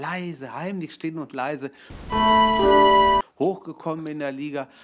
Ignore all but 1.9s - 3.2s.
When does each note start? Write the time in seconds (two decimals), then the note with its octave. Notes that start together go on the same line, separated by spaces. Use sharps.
2.12 A3 B5
2.59 D4 G4 B5